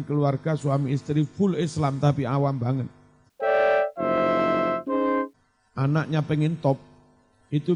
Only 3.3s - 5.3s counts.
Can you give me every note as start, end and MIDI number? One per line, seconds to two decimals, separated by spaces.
3.41 3.85 69
3.41 3.85 73
3.41 3.85 74
3.41 3.85 76
3.41 3.85 79
3.98 4.77 30
3.98 4.77 53
3.98 4.77 63
3.98 4.77 72
3.98 4.77 76
4.87 5.21 61
4.87 5.21 63
4.87 5.21 68
4.87 5.21 72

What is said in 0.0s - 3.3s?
keluarga suami istri full Islam tapi awam banget.